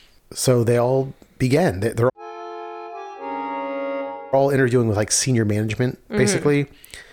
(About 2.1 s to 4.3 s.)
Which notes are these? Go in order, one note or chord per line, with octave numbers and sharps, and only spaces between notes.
F4 A4 G#5
G4 G#5
G2 C#4 G#4 A#4 C#5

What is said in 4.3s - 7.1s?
all interviewing with like senior management, mm. basically.